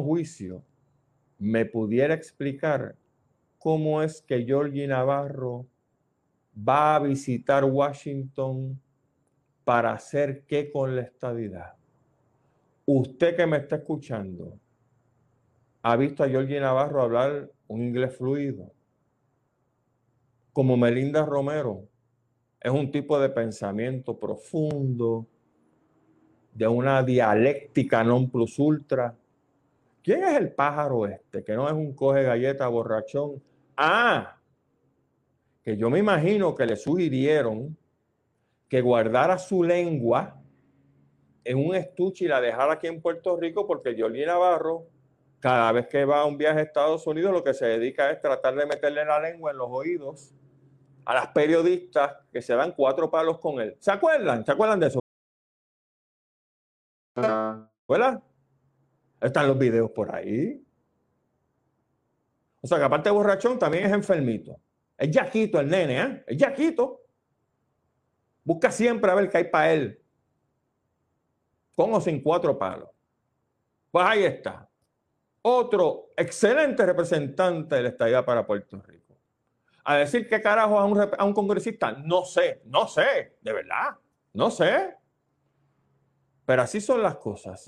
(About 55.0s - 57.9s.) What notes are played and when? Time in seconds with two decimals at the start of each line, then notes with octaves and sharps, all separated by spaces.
57.17 B2
57.22 A3
57.27 A2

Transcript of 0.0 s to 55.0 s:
juicio me pudiera explicar cómo es que Georgie Navarro va a visitar Washington para hacer qué con la estadidad? Usted que me está escuchando, ¿ha visto a Georgie Navarro hablar un inglés fluido? Como Melinda Romero, es un tipo de pensamiento profundo, de una dialéctica non plus ultra. ¿Quién es el pájaro este? Que no es un coge galleta borrachón. Ah, que yo me imagino que le sugirieron que guardara su lengua en un estuche y la dejara aquí en Puerto Rico porque Jordi Navarro, cada vez que va a un viaje a Estados Unidos, lo que se dedica es tratar de meterle la lengua en los oídos a las periodistas que se dan cuatro palos con él. ¿Se acuerdan? ¿Se acuerdan de eso,